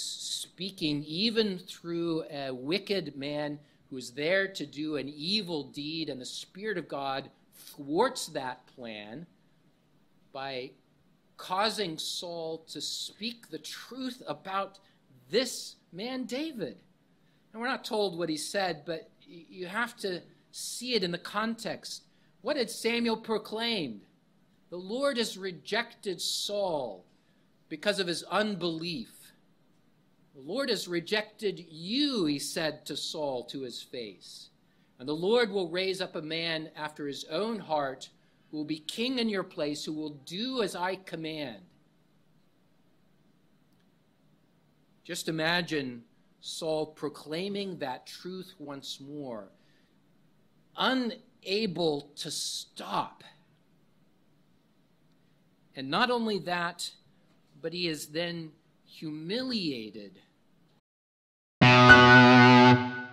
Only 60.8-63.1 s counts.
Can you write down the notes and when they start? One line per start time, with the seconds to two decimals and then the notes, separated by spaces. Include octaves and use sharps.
61.62 B2
61.89 F#6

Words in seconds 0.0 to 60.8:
speaking even through a wicked man who is there to do an evil deed, and the Spirit of God thwarts that plan by causing Saul to speak the truth about this man, David. And we're not told what he said, but you have to see it in the context. What had Samuel proclaimed? The Lord has rejected Saul because of his unbelief. The Lord has rejected you, he said to Saul to his face. And the Lord will raise up a man after his own heart who will be king in your place, who will do as I command. Just imagine Saul proclaiming that truth once more, unable to stop. And not only that, but he is then humiliated